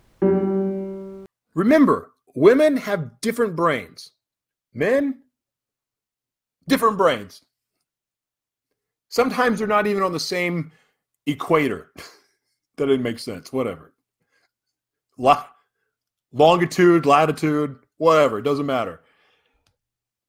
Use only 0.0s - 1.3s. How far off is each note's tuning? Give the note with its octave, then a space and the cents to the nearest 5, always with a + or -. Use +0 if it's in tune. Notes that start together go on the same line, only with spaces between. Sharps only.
G3 -25